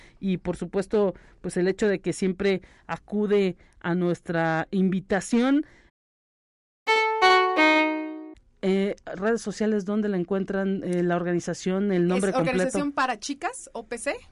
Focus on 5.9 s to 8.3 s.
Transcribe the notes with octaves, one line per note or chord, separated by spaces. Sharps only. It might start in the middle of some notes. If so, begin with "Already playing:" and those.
A4
F#4
D#4